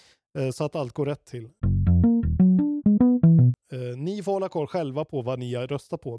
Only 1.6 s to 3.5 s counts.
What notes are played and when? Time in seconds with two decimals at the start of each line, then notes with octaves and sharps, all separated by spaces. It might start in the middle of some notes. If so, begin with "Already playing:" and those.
1.63 F#1
1.87 F2
2.04 A#3
2.23 D#1
2.39 F#3
2.59 D4
2.86 G#3
3.00 B3
3.23 E3
3.38 B2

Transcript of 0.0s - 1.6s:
Eh, så att allt går rätt till.